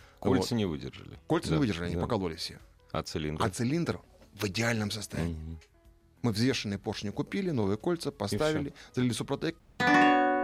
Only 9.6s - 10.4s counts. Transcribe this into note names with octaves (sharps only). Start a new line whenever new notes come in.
B3
D4
F#4
C#5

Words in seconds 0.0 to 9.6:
Вот. Кольца не выдержали. Кольца Да, не выдержали, они да. покололи все. А цилиндр? А цилиндр в идеальном состоянии. Мгм. Мы взвешенные поршни купили, новые кольца поставили, залили Супротек.